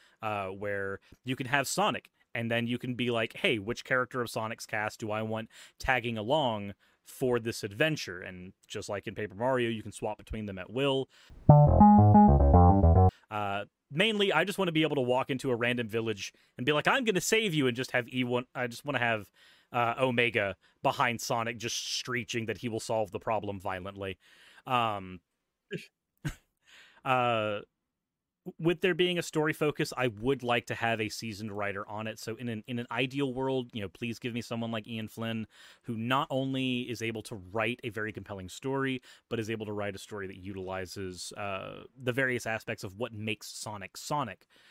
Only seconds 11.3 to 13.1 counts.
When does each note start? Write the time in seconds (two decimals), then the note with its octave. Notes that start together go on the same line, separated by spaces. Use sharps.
11.49 D3
11.67 E1
11.80 G#3
11.98 G#2
12.14 G#3
12.28 C#2
12.40 C#2
12.53 F2
12.69 G2
12.83 E2
12.95 F#2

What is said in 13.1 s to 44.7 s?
Uh, mainly, I just want to be able to walk into a random village and be like, I'm going to save you, and just have E1. I just want to have uh, Omega behind Sonic, just screeching that he will solve the problem violently. Um, uh, with there being a story focus, I would like to have a seasoned writer on it. So in an in an ideal world, you know, please give me someone like Ian Flynn, who not only is able to write a very compelling story, but is able to write a story that utilizes uh, the various aspects of what makes Sonic Sonic.